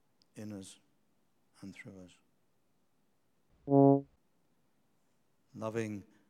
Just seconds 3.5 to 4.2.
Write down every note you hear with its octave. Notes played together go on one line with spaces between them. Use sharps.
C#3